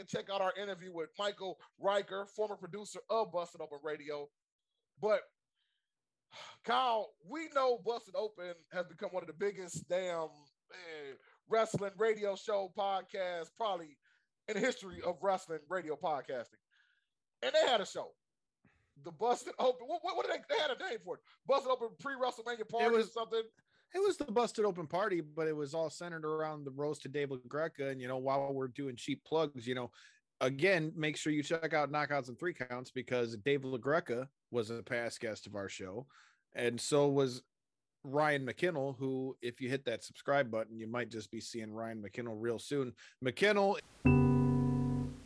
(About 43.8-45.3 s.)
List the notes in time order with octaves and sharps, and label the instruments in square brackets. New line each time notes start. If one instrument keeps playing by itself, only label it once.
[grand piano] F#1 B3 G4 E7